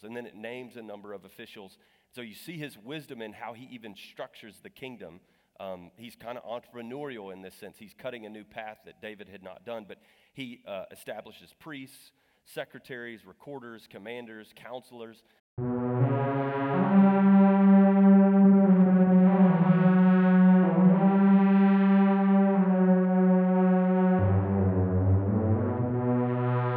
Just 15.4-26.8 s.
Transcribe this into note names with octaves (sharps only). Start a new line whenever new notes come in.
B2
C#3
F#3
G3
G3
F#3
F#3
F#3
G3
F#3
E3
F#3
E3
F#3
G3
F#3
G2
F#2
G2
A2
B2
B2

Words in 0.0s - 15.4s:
And then it names a number of officials. So you see his wisdom in how he even structures the kingdom. Um, he's kind of entrepreneurial in this sense. He's cutting a new path that David had not done, but he uh, establishes priests, secretaries, recorders, commanders, counselors,